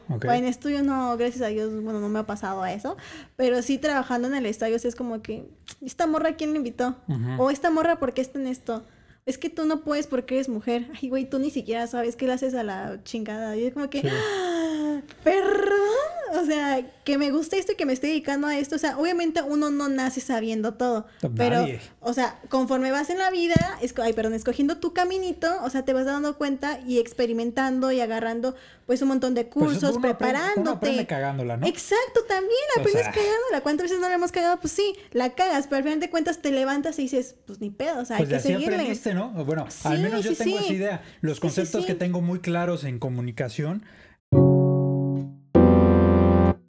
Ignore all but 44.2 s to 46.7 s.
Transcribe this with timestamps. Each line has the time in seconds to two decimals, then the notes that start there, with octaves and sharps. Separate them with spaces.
44.32 C#3 F#3 C#4
45.55 F2 F3 G3 B3 F#4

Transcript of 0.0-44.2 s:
Ok. O en estudio no, gracias a Dios, bueno, no me ha pasado a eso. Pero sí trabajando en el estadio, sí es como que, ¿esta morra quién le invitó? O esta morra, ¿por qué está en esto? Es que tú no puedes porque eres mujer. Ay, güey, tú ni siquiera sabes qué le haces a la chingada. Y es como que, Sí. ¡Ah! Perdón. O sea, que me gusta esto y que me estoy dedicando a esto. O sea, obviamente uno no nace sabiendo todo. Pero, Nadie. o sea, conforme vas en la vida, esco- ay, perdón, escogiendo tu caminito, o sea, te vas dando cuenta y experimentando y agarrando, pues, un montón de Pues, cursos, uno aprende- Uno preparándote. aprende cagándola, ¿no? Exacto, también O aprendes sea. cagándola. ¿Cuántas veces no la hemos cagado? Pues sí, la cagas, pero al final de cuentas te levantas y dices, pues ni pedo, o sea, Pues hay que así seguirle. aprendiste, ¿no? O Bueno, al menos yo sí, tengo sí. esa idea. Los conceptos que tengo muy claros en comunicación